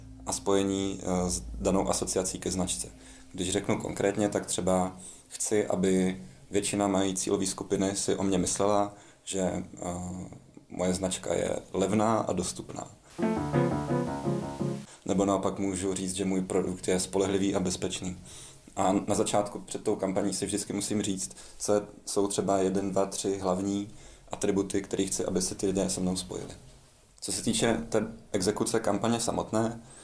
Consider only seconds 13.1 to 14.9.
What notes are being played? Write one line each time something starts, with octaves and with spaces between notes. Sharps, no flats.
F3 A3
D2
C#3 F3 B3
D2
C#3 F3 B3
C#2
C#3 F3 G#3
C#2
C#3 F3 G#3